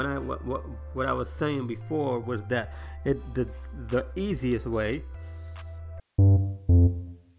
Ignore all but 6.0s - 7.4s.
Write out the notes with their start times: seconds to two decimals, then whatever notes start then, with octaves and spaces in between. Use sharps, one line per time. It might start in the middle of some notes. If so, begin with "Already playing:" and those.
6.18 G2
6.69 F2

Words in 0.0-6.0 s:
I what what, what I was saying before was that it the the easiest way